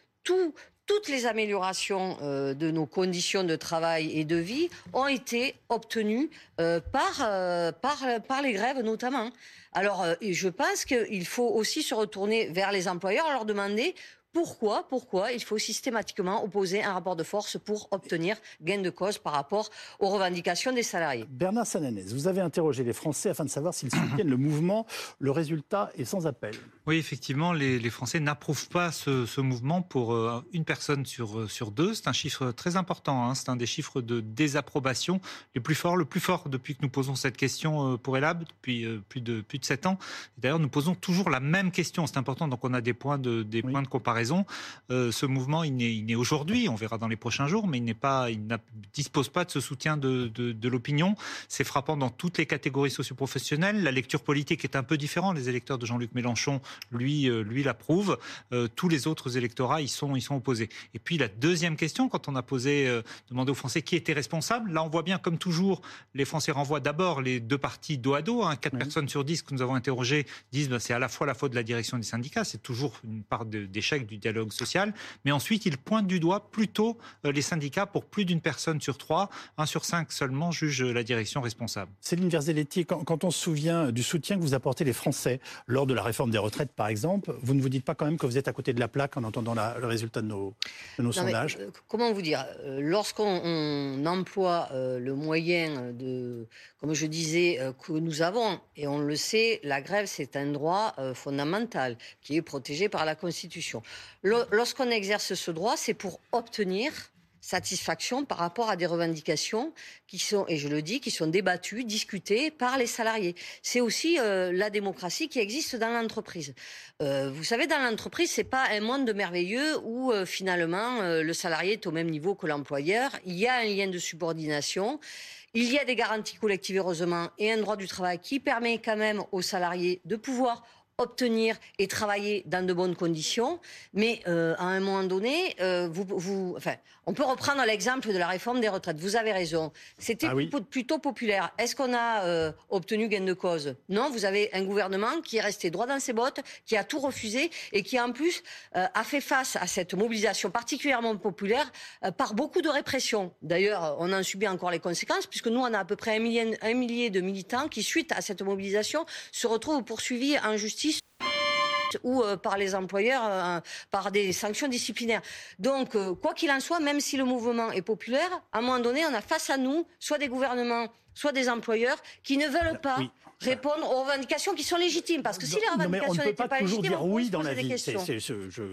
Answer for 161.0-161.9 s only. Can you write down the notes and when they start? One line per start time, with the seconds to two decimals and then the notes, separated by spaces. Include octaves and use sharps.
161.21 D5 C6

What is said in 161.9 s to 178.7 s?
ou euh, par les employeurs euh, par des sanctions disciplinaires. Donc, euh, quoi qu'il en soit, même si le mouvement est populaire, à un moment donné, on a face à nous soit des gouvernements, soit des employeurs qui ne veulent pas répondre aux revendications qui sont légitimes. Parce que si les revendications n'étaient pas, légitimes, dire on oui dans la vie.